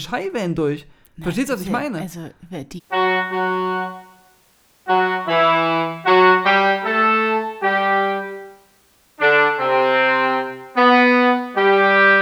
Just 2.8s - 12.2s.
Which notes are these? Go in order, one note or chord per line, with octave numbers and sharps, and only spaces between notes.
F#3 F#4
F#3 F#4
F#3 F#4
E3 E4
F#3 F#4
G3 G4
A3 A4
G3 G4
D3 D4
C3 C4
B3
G3 G4